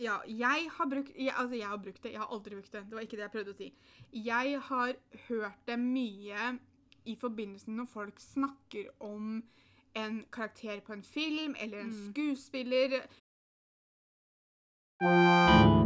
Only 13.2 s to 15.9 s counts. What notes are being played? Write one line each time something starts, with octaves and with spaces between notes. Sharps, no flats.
F3 G5
D2 G#2 E3 B5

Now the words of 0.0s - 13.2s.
Ja, jeg har brukt jeg, Altså, jeg har brukt det. Jeg har aldri brukt det. Det var ikke det jeg prøvde å si. Jeg har hørt det mye i forbindelse når folk snakker om en karakter på en film eller en skuespiller.